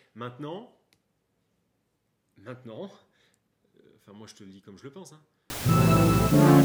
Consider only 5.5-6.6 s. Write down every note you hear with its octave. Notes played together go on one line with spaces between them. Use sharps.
B1 A2 C3 E3 E6
D3 F3 G#3 A3 C#4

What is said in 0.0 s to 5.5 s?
Maintenant, maintenant, euh, enfin moi je te le dis comme je le pense, hein,